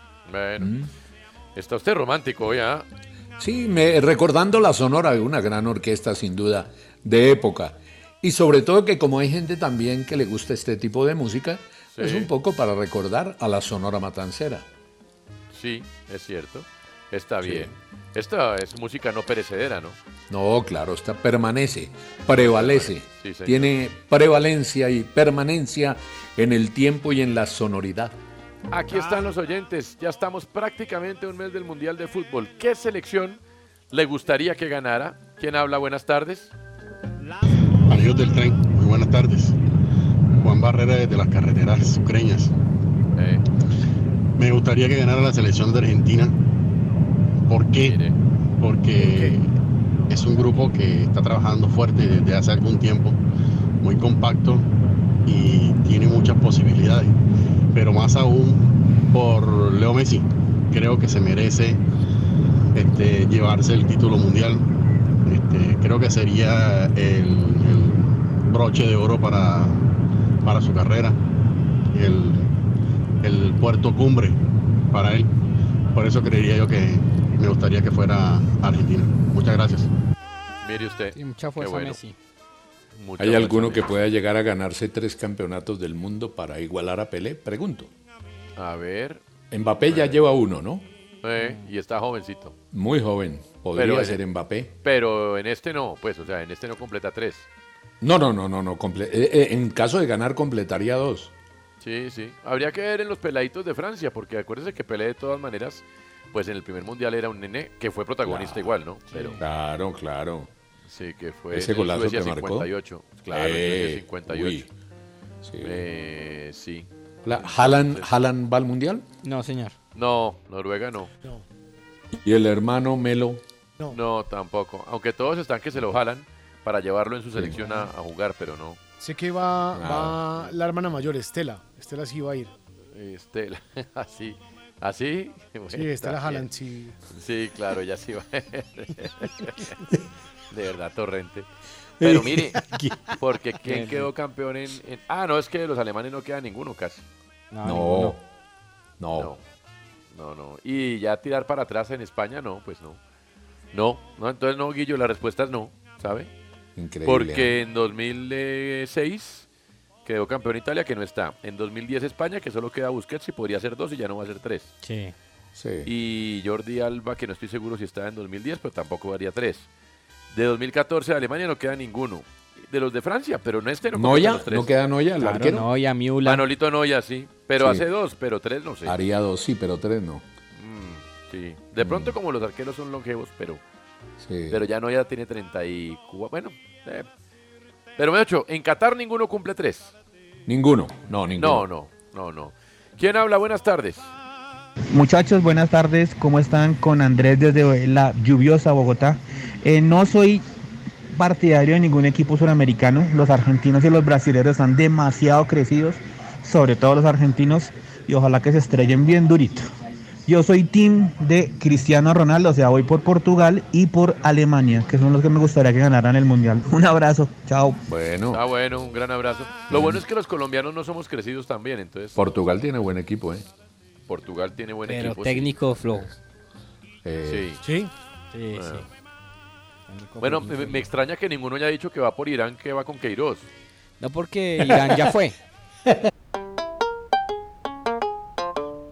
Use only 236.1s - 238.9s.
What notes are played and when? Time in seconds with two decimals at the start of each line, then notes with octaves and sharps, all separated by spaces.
236.34 G3
236.58 E4
236.81 A#4
237.13 G5
237.29 G#4
237.65 C#4
237.86 A#3
238.02 G#4
238.38 F3
238.56 D3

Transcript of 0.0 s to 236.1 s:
Bueno, está usted romántico hoy, ¿ah? Sí, me, recordando la Sonora, una gran orquesta sin duda de época. Y sobre todo que como hay gente también que le gusta este tipo de música, Sí. es un poco para recordar a la Sonora Matancera. Sí, es cierto. Está Sí. bien. Esta es música no perecedera, ¿no? No, claro, esta permanece, prevalece, Sí, tiene prevalencia y permanencia en el tiempo y en la sonoridad. Aquí están los oyentes. Ya estamos prácticamente un mes del Mundial de Fútbol. ¿Qué selección le gustaría que ganara? ¿Quién habla? Buenas tardes. Amigos del tren, muy buenas tardes. Juan Barrera desde las carreteras sucreñas. Me gustaría que ganara la selección de Argentina. ¿Por qué? Porque es un grupo que está trabajando fuerte desde hace algún tiempo, muy compacto y tiene muchas posibilidades. Pero más aún por Leo Messi, creo que se merece este, llevarse el título mundial. Este, creo que sería el, el broche de oro para, para su carrera, el, el puerto cumbre para él. Por eso creería yo que me gustaría que fuera Argentina. Muchas gracias. Mire usted. mucha Qué fuerza, bueno. Messi. ¿Hay alguno que pueda llegar a ganarse tres campeonatos del mundo para igualar a Pelé? Pregunto. A ver. Mbappé ya lleva uno, ¿no? Eh, y está jovencito. Muy joven. Podría Pero- ser Mbappé. Pero en este no, pues, o sea, en este no completa tres. No, no, no, no, no. eh, eh, en caso de ganar, completaría dos. Sí, sí. Habría que ver en los peladitos de Francia, porque acuérdese que Pelé de todas maneras, pues en el primer mundial era un nene que fue protagonista Claro. igual, ¿no? Pero Claro, claro. Sí, que fue Ese en golazo Suecia que marcó. 58. Claro, en Eh, Suecia 58. uy. Sí. Eh, sí. La- ¿Haaland, Haaland va al mundial? No, señor. No, Noruega no. Y el hermano Melo. No. tampoco. Aunque todos están que se lo jalan para llevarlo en su selección a, a jugar, pero no. Sé que va, Ah. va la hermana mayor, Estela. Estela sí va a ir. Estela, así. ¿Así? Bueno, Sí, Estela. Haaland, sí. Sí, claro, ya sí va. De verdad, torrente. Pero mire, porque ¿quién quedó campeón en, en- Ah, no, es que de los alemanes no queda ninguno casi. No, No. No. No, no. Y ya tirar para atrás en España, no, pues no. No, no, entonces no, Guillo, la respuesta es no, ¿sabe? Increíble. Porque en 2006 quedó campeón Italia, que no está. En 2010 España, que solo queda Busquets y podría ser dos y ya no va a ser tres. Sí. Sí. Y Jordi Alba, que no estoy seguro si está en 2010, pero tampoco varía tres. De 2014 de Alemania no queda ninguno. De los de Francia, pero no este no Noya, los tres. no queda Noya, el Claro, arquero. Noya, Miula. Manolito Noya, sí. Pero Sí. hace dos, pero tres no sé. Haría dos, sí, pero tres no. Mm, sí. De pronto como los arqueros son longevos, pero Pero ya no, ya tiene 34. Bueno, eh. pero me hecho, en Qatar ninguno cumple tres. Ninguno, no, ninguno. No, no, no, no. ¿Quién habla? Buenas tardes. Muchachos, buenas tardes. ¿Cómo están? Con Andrés desde la lluviosa Bogotá. Eh, no soy partidario de ningún equipo suramericano. Los argentinos y los brasileños están demasiado crecidos, sobre todo los argentinos, y ojalá que se estrellen bien durito. Yo soy team de Cristiano Ronaldo, o sea, voy por Portugal y por Alemania, que son los que me gustaría que ganaran el Mundial. Un abrazo, chao. Bueno. Ah, bueno, un gran abrazo. Lo bueno es que los colombianos no somos crecidos también, entonces. Portugal tiene buen equipo, ¿eh? Portugal tiene buen Pero equipo. técnico flojo. Eh, Sí. Sí, Ah. sí. Bueno, me, me extraña que ninguno haya dicho que va por Irán, que va con Queiroz. No, porque Irán ya fue.